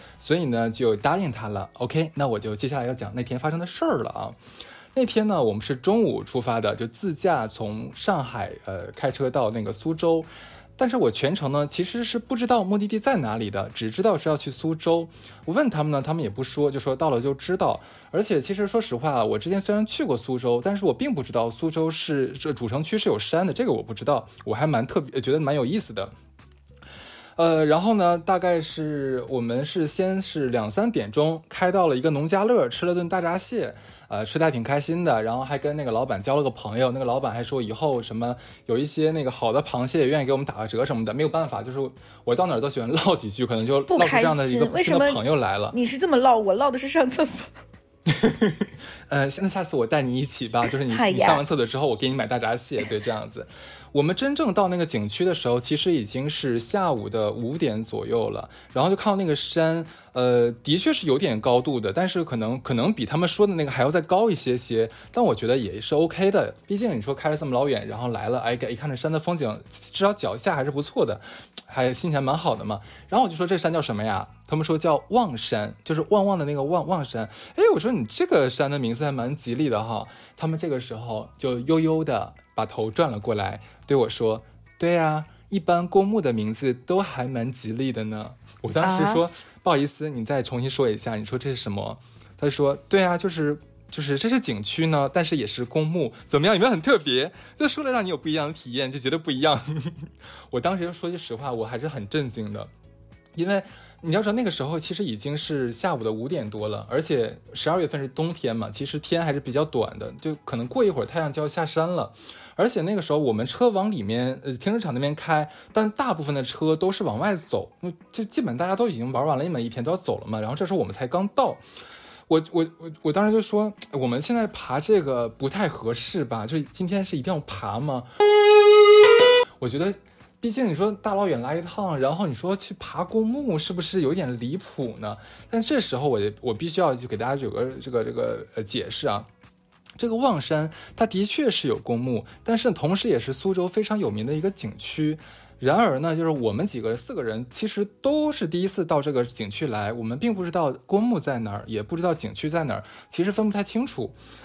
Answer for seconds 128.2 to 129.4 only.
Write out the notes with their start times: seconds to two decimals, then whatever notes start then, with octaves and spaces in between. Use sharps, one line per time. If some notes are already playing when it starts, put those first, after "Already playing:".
Already playing: G#4
129.03 A#4
129.20 B4